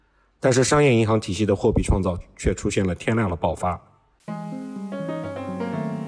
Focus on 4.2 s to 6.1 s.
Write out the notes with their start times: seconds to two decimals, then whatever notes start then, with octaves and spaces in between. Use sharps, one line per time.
4.28 E3 G#3
4.52 C4
4.76 G3
4.92 C#4
5.00 E3
5.08 D#4
5.24 G2 C#4
5.36 C4
5.49 F#3
5.60 A#3
5.73 D#3 A3